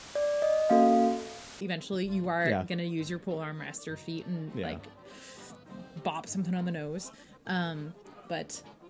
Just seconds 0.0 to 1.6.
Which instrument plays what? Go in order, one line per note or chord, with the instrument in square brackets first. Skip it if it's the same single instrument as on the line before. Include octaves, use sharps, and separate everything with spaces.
[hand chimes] D5
D#5
A#3 C#4 F#4 A4 F5